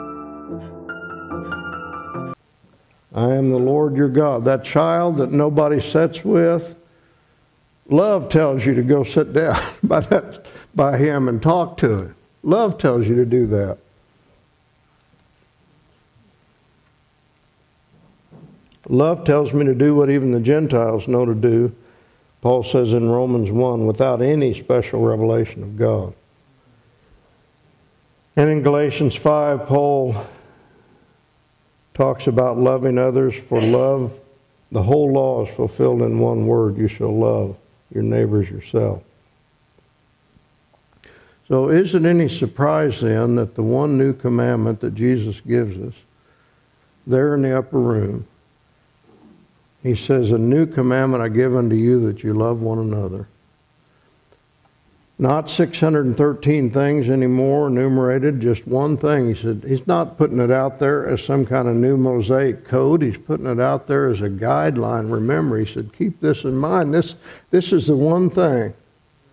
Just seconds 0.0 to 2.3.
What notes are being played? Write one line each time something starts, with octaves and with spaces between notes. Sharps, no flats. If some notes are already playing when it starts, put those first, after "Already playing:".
Already playing: D2 D3 F3 D6 E6
F2 E3
F6
E6
E2 D3 F3 D6
F6
E6
D6
C3 F3 D6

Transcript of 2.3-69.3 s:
I am the Lord your God. That child that nobody sits with, Love tells you to go sit down by, that, by him and talk to him. Love tells you to do that. Love tells me to do what even the Gentiles know to do, Paul says in Romans 1, without any special revelation of God. And in Galatians 5, Paul talks about loving others for love. The whole law is fulfilled in one word you shall love your neighbors yourself. So, is it any surprise then that the one new commandment that Jesus gives us, there in the upper room, he says, A new commandment I give unto you that you love one another. Not 613 things anymore enumerated, just one thing. He said, He's not putting it out there as some kind of new Mosaic code. He's putting it out there as a guideline. Remember, He said, Keep this in mind. This, this is the one thing.